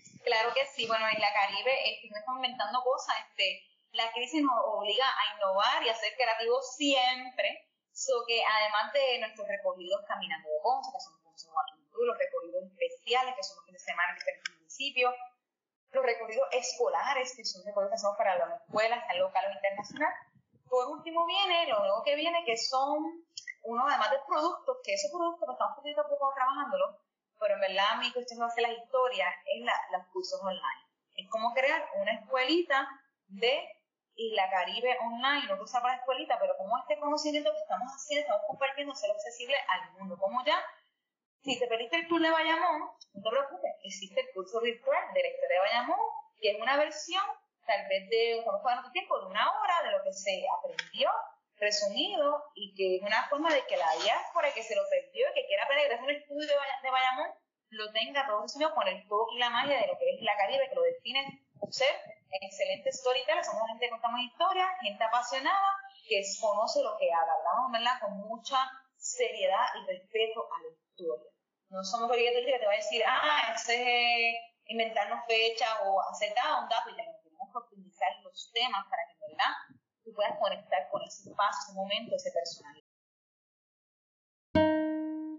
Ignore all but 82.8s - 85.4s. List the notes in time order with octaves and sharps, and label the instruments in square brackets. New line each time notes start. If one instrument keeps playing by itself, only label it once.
[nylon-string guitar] D#4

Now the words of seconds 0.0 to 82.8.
Claro que sí. Bueno, Isla Caribe, este, no estamos inventando cosas. Este, la crisis nos obliga a innovar y a ser creativos siempre. So que además de nuestros recorridos caminando de Ponce, que son Ponce los recorridos especiales, que son los fines de semana en diferentes municipios, los recorridos escolares, que son recorridos que hacemos para las escuelas, a local o internacional. Por último viene, lo nuevo que viene, que son uno además de productos, que esos productos pues, estamos poquito a poco trabajándolo, pero en verdad mi cuestión de hacer las historias es la, los cursos online. Es como crear una escuelita de y la Caribe online, no que usa para la escuelita, pero como este conocimiento que estamos haciendo, estamos compartiendo, ser accesible al mundo. Como ya, si te perdiste el tour de Bayamón, no te preocupes, existe el curso virtual de la historia de Bayamón, que es una versión, tal vez de, fue nuestro tiempo, de una hora de lo que se aprendió, resumido, y que es una forma de que la diáspora que se lo perdió, que quiera aprender, hacer un estudio de, Bayamón, lo tenga todo resumido con el toque y la magia de lo que es la Caribe, que lo define ser excelentes storytellers, somos gente que contamos historias, gente apasionada, que conoce lo que habla, hablamos ¿verdad? con mucha seriedad y respeto a la historia. No somos que te va a decir, ah, ese es inventarnos fechas o acertar un dato, y tenemos que optimizar los temas para que en verdad tú puedas conectar con ese espacio, ese momento, ese personaje.